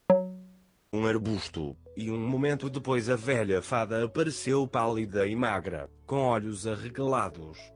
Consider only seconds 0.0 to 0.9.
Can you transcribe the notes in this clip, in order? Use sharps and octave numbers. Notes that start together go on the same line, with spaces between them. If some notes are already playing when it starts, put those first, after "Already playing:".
F#3